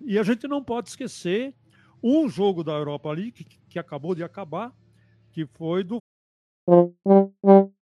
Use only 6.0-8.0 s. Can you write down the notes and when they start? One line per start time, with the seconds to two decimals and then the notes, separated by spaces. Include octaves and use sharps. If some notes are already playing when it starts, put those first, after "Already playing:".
6.68 F3
7.06 G3
7.46 G3